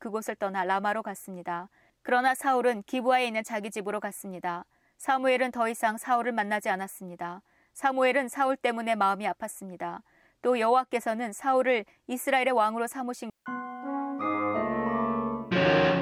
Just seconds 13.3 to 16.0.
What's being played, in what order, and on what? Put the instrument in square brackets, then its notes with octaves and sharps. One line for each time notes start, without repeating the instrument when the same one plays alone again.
[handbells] B3 C6 F#6
[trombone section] C#4
[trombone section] G#2 [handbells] D6 D#6 C7
[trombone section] C#2 A3 A#3 [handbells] F4 D#5 E5
[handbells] B5 D6
[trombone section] D#2 D#3 [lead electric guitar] F3 C#4 [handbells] F#4 A4 C#5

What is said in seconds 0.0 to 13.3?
그곳을 떠나 라마로 갔습니다. 그러나 사울은 기부하에 있는 자기 집으로 갔습니다. 사무엘은 더 이상 사울을 만나지 않았습니다. 사무엘은 사울 때문에 마음이 아팠습니다. 또 여호와께서는 사울을 이스라엘의 왕으로 삼으신